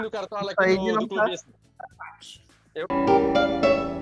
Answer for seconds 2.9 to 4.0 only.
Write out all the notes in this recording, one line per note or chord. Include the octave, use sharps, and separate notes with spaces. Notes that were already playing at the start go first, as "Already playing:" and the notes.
Already playing: E2 E3 G3 C#4
G4 A#4
D5 F5
C#5 E5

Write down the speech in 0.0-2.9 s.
do Cartola aqui não do tá. clubista. Eu,